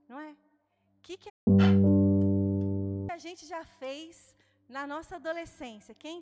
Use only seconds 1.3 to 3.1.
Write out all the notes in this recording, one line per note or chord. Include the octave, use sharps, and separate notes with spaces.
G2
D4